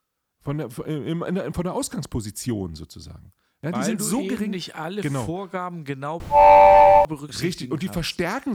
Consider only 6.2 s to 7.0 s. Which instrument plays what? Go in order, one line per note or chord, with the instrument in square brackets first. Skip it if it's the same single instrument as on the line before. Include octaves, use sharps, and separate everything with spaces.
[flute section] D5 G5 A5 A#5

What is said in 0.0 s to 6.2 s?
von der, von der Ausgangsposition sozusagen. Ja, die Weil sind so gering. nicht alle Genau. Vorgaben genau